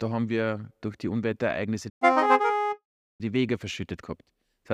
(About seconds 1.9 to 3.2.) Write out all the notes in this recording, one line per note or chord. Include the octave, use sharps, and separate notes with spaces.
C4 F4 F5
D#4 D#5
G#4
C4 C5
G#4 A#4